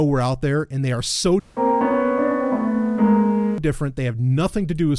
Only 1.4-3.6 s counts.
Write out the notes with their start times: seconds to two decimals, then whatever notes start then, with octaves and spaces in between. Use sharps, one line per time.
1.57 A#3 C4
1.81 B3 C#4
2.18 D4
2.28 C#4
2.40 C4
2.52 A3 B3
2.98 G#3 A#3